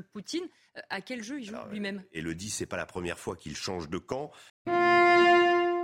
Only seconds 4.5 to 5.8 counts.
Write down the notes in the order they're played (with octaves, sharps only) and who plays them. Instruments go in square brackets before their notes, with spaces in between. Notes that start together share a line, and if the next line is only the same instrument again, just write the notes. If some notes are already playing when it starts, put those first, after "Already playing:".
[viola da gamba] F4